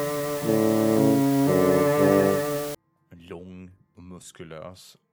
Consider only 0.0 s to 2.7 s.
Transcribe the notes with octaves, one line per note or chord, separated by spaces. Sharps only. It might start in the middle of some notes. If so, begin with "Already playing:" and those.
Already playing: D3
A2 D3
C#3
F#2 D3
G2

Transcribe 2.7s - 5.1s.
är lång och muskulös.